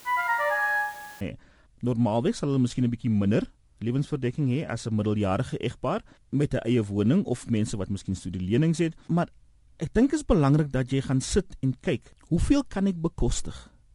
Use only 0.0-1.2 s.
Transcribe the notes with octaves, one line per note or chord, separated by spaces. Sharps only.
B5
F5
A#5
D5
G#5